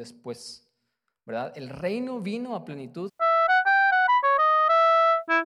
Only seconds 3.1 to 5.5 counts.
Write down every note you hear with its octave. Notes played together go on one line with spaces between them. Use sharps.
E5
F#5
G5
F#5
B5
C#5
D#5
E5
E4